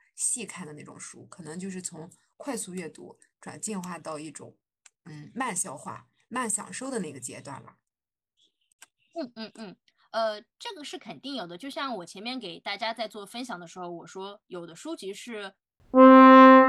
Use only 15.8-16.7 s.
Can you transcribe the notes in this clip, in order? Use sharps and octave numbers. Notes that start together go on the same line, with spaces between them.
C4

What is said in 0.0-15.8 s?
细看的那种书，可能就是从快速阅读转进化到一种嗯慢消化、慢享受的那个阶段了。嗯嗯嗯，呃，这个是肯定有的。就像我前面给大家在做分享的时候，我说有的书籍是。